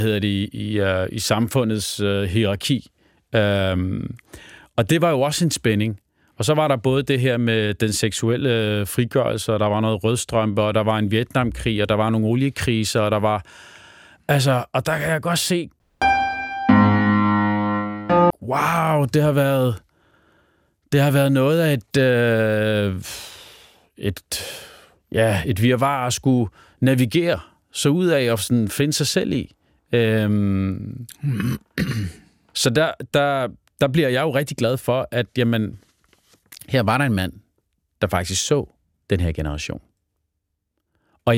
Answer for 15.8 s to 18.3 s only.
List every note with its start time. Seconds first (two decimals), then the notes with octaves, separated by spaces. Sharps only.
16.02 G5
16.69 G#2
18.09 F3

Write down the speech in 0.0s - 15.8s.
hedder det, i, øh, i samfundets øh, hierarki. Øh, og det var jo også en spænding. Og så var der både det her med den seksuelle øh, frigørelse, og der var noget rødstrømpe, og der var en Vietnamkrig, og der var nogle oliekriser, og der var... Altså, og der kan jeg godt se,